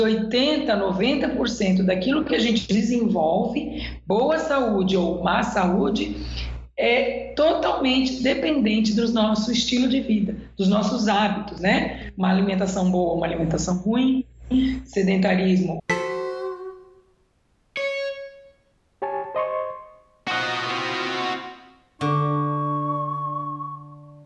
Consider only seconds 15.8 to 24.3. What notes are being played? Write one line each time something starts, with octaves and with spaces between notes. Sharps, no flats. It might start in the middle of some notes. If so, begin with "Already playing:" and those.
F3 F#4 A4 C5 B6
C#5
G4 C#5 G#5 A5
C5 D#5 C6 C#6
F3 D#4 F#4 D#5 F#5
C4 E4 F4
D3 D4 C#6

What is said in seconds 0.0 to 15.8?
80 a 90% daquilo que a gente desenvolve, boa saúde ou má saúde, é totalmente dependente do nosso estilo de vida, dos nossos hábitos, né? Uma alimentação boa ou uma alimentação ruim, sedentarismo